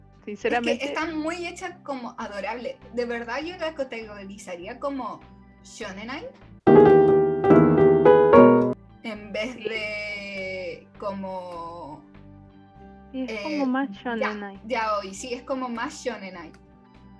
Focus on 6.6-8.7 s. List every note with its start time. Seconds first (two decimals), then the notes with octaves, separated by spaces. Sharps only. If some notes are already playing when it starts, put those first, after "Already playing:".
6.67 E2 D#3 A#3 G4
6.75 G#4
6.85 G4
7.08 G4
7.44 G4
7.50 E2 D#3 A#3 E4
7.78 G4
8.05 G#4 B4
8.33 B2 G#3 B3 A#4 C#5